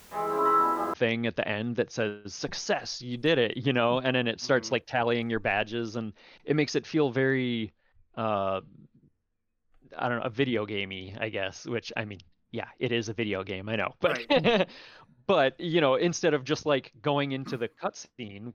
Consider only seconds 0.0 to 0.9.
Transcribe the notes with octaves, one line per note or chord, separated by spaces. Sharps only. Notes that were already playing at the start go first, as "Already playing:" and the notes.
E3 G3 G#3
G#3 C4 C#4 E4
C5 D5 A#5 B5
B2 E3 G3
G2 F3 G3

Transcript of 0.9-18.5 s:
thing at the end that says success you did it you know and then it starts mm-hmm. like tallying your badges and it makes it feel very uh i don't know a video gamey i guess which i mean yeah it is a video game i know but right. but you know instead of just like going into the cutscene